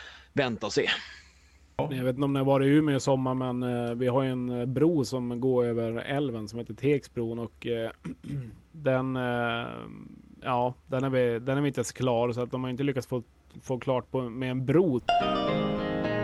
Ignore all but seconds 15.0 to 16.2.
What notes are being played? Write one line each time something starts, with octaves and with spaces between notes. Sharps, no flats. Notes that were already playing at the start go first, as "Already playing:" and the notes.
F5
C3 G3 A#3 D#4 D#5
D5
F2 D#3 G#3 C5
F2 D#3 G#3
A#2 G#3 D#4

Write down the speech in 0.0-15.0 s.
vänta och se. Jag vet inte om ni har varit i Umeå i sommar, men eh, vi har ju en eh, bro som går över älven som heter Tegsbron och eh, den, eh, ja, den är, vi, den är vi inte ens klar så att de har inte lyckats få, få klart på, med en bro.